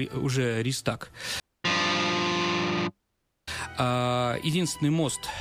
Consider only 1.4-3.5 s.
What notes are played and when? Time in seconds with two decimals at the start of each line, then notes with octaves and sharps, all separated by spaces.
1.65 G2 F3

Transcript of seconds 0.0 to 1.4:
уже Ристак.